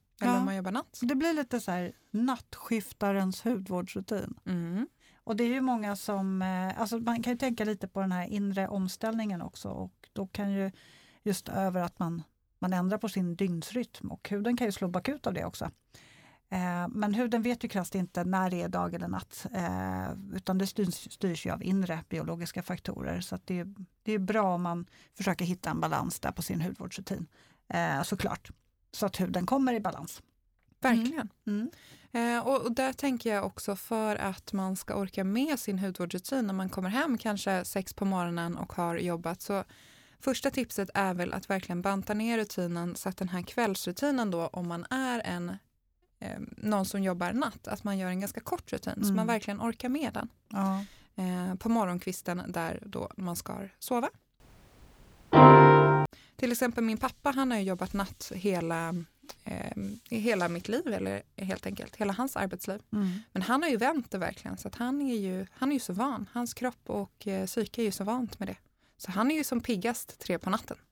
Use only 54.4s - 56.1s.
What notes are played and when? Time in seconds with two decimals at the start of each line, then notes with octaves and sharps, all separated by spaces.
55.33 D3 C4 E4 F4 G4 A#4